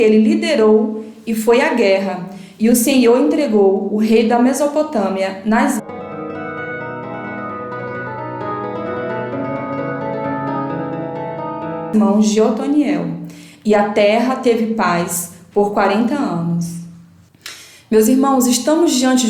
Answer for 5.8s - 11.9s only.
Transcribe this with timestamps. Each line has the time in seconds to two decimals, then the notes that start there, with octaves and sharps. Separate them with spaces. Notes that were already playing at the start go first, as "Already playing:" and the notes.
Already playing: D#3 G#3 C#5
5.89 B3
6.01 E5
6.12 D#3
6.30 E5
6.35 B3 F#5
6.57 B2 F#5
6.80 D#4 E5
7.03 G#3 E5
7.14 F#5
7.24 B3 E5
7.38 D#5
7.49 B2
7.72 B3 B4
7.79 C#5
7.87 B4
7.95 B2
8.06 A4
8.18 D#4
8.41 G#3 G#4
8.64 B3
8.75 E4
8.86 B2 F#4
8.96 E4
9.09 A3 B4
9.32 C#3
9.44 C#5
9.56 C#3
9.72 C#5
9.78 E3 B4
10.01 A3
10.13 A4
10.24 C#3
10.47 D#4 G#4
10.70 E3
10.93 E3
11.15 A3
11.38 D#4
11.62 E3